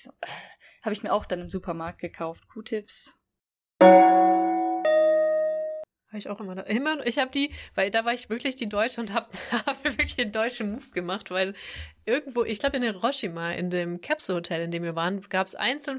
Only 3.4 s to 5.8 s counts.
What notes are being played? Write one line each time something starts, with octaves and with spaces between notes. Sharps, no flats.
F#3 E4 C#5 F#5
D#5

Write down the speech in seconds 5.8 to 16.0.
Habe ich auch immer. Da, immer ich habe die, weil da war ich wirklich die Deutsche und habe hab wirklich den deutschen Move gemacht, weil irgendwo, ich glaube in Hiroshima, in dem Capsule Hotel, in dem wir waren, gab's einzeln